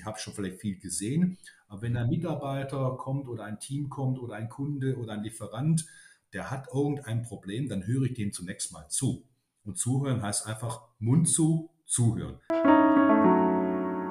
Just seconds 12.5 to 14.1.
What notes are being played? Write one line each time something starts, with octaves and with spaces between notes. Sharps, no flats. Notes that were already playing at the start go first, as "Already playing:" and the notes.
Already playing: E4
C#4
D#4
C#4
A3
F#3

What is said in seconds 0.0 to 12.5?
Ich habe schon vielleicht viel gesehen. Aber wenn ein Mitarbeiter kommt oder ein Team kommt oder ein Kunde oder ein Lieferant, der hat irgendein Problem, dann höre ich dem zunächst mal zu. Und zuhören heißt einfach Mund zu, zuhören.